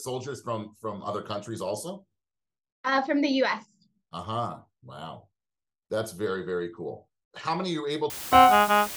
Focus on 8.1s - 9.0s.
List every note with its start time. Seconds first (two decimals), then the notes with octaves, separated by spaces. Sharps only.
8.33 C4 F#5
8.51 G#3
8.69 G#3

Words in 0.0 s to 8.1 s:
soldiers from from other countries also? Uh, from the U.S. Uh huh. Wow, that's very very cool. How many are you able